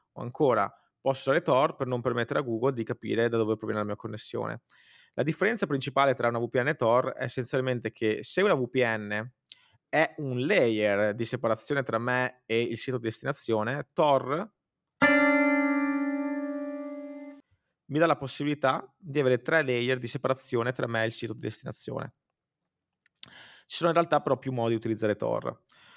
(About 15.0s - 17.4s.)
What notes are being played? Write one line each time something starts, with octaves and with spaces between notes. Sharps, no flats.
C#4 D4 D5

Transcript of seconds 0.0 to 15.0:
O ancora, posso usare Tor per non permettere a Google di capire da dove proviene la mia connessione. La differenza principale tra una VPN e Tor è essenzialmente che se una VPN è un layer di separazione tra me e il sito di destinazione, Tor